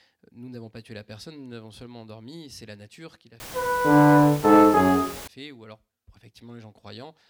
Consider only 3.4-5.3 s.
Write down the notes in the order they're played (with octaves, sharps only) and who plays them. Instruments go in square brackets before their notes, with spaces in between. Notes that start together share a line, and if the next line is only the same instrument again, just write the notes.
[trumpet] B4
[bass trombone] D3
[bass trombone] G#2 [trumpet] A4
[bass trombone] F#2 [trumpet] G#4